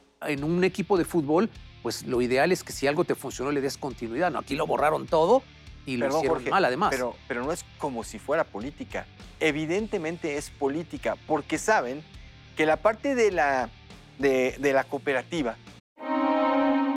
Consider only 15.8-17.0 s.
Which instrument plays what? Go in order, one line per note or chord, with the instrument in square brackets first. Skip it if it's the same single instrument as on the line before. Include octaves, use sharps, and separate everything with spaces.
[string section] C4 C#4 D#4